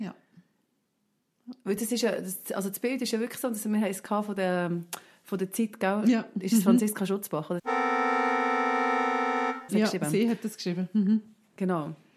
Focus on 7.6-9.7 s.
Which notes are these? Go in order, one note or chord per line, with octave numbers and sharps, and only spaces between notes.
B3 C4 A4 A#4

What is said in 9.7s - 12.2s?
Ja, geschrieben? sie hat das geschrieben. Mhm. Genau.